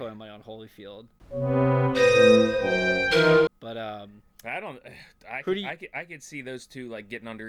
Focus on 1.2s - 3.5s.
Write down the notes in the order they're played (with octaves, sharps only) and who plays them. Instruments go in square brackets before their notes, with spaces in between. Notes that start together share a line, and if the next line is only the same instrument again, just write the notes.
[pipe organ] C3 B3 [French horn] C#5
[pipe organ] A2 D#6 A#6 [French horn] B4 [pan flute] C5
[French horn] F#2 [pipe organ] G5
[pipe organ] D#3 D#4 F4 [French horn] E3 [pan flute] A#4